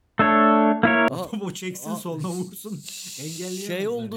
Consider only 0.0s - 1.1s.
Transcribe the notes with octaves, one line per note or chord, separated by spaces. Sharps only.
A3 D4 A4 C#5
A#3 E4 A#4 C#5